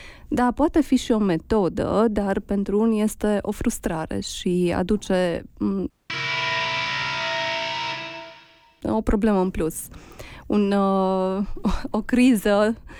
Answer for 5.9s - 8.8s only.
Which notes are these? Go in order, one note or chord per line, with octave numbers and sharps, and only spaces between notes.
E4 A#4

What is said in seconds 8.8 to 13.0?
o problemă în plus. Un, uh, o criză